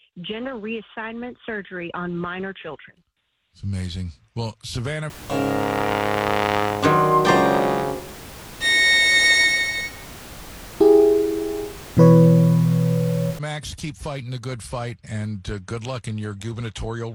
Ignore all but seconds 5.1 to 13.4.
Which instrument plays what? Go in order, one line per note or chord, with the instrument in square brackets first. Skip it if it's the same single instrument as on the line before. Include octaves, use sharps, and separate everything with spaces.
[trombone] G#2 [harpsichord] C#3 [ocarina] A#4
[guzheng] D#3 F#3 D4 [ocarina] C6
[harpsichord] C#2 F#3 A#5 [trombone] C#3 [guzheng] C5 D5 G5 [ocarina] D#5
[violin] A#6 C#7
[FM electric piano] E4 G4 G#4
B2 E3 B4 C#5